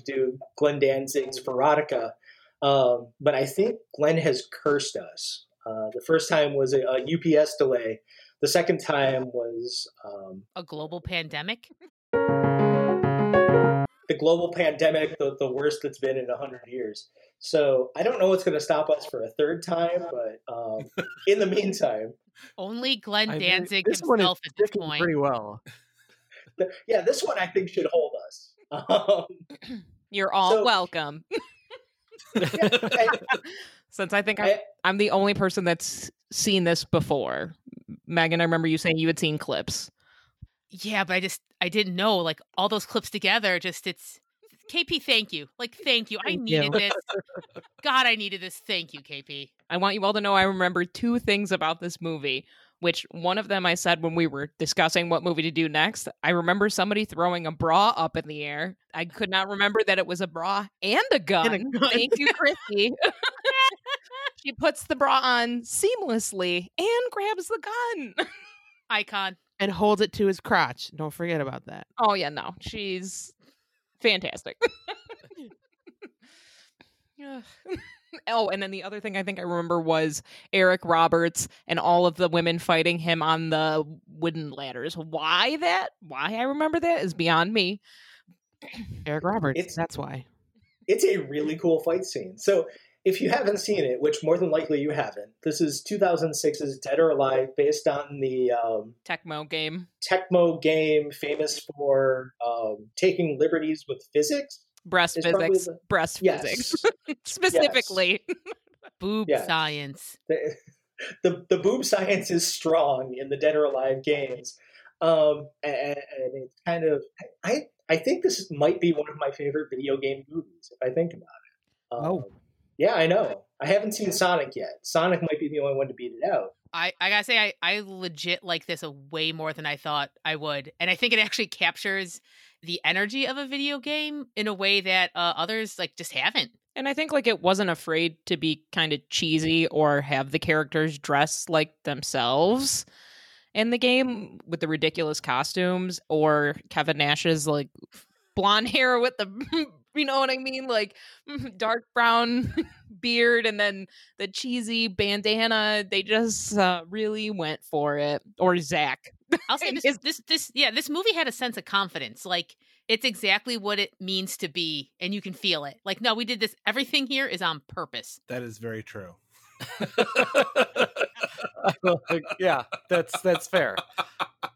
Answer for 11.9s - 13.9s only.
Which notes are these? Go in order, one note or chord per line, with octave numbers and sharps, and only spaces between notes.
C#4 A#4
C#3
C#3
G#3
C#4
F#4
C#3
G#3
F#4 C#5
C#3
A#4
C#3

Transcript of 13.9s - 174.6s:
The global pandemic, the, the worst that's been in hundred years. So I don't know what's going to stop us for a third time, but um, in the meantime, only Glenn Danzig I mean, himself at this point. Pretty well. yeah, this one I think should hold us. Um, You're all so, welcome. yeah, I, Since I think I, I'm the only person that's seen this before. Megan, I remember you saying you had seen clips. Yeah, but I just I didn't know like all those clips together. Just it's KP, thank you. Like, thank you. I needed this. God, I needed this. Thank you, KP. I want you all to know I remember two things about this movie, which one of them I said when we were discussing what movie to do next. I remember somebody throwing a bra up in the air. I could not remember that it was a bra and a gun. And a gun. Thank you, Christy. she puts the bra on seamlessly and grabs the gun. Icon. And holds it to his crotch. Don't forget about that. Oh, yeah, no. She's fantastic. oh, and then the other thing I think I remember was Eric Roberts and all of the women fighting him on the wooden ladders. Why that? Why I remember that is beyond me. Eric Roberts. It's, that's why. It's a really cool fight scene. So if you haven't seen it, which more than likely you haven't, this is 2006's Dead or Alive, based on the um, Tecmo game. Tecmo game, famous for um, taking liberties with physics. Breast physics. The, breast yes. physics. Specifically. Yes. Boob yes. science. The, the, the boob science is strong in the Dead or Alive games. Um, and, and it's kind of I I think this might be one of my favorite video game movies if I think about it. Um, oh, yeah, I know. I haven't seen Sonic yet. Sonic might be the only one to beat it out. I, I gotta say I, I legit like this a way more than I thought I would. And I think it actually captures the energy of a video game in a way that uh, others like just haven't. And I think like it wasn't afraid to be kind of cheesy or have the characters dress like themselves in the game with the ridiculous costumes or Kevin Nash's like blonde hair with the you know what I mean? Like dark brown beard and then the cheesy bandana. They just uh, really went for it. Or Zach. I'll say this, this, this, yeah, this movie had a sense of confidence. Like it's exactly what it means to be, and you can feel it. Like, no, we did this. Everything here is on purpose. That is very true. yeah, that's that's fair.